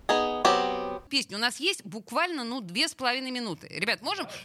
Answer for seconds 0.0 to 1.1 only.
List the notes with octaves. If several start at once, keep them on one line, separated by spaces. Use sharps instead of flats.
B3 D#4 G#4
F#3 B3 C4 G4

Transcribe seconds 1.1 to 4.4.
песню. У нас есть буквально, ну, две с половиной минуты. Ребят, можем?